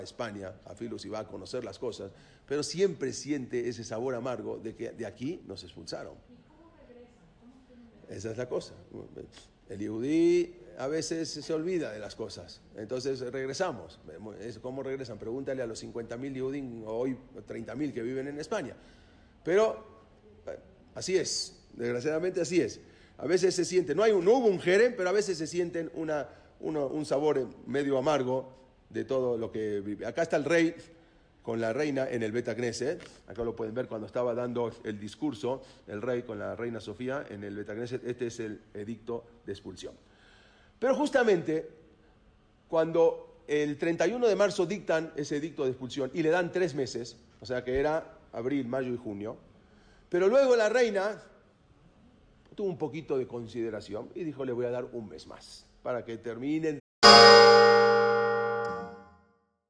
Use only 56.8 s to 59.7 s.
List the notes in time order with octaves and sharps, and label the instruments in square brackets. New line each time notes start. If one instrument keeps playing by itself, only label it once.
[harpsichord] A#2 G#3 A#3 C#5 A#5 D#6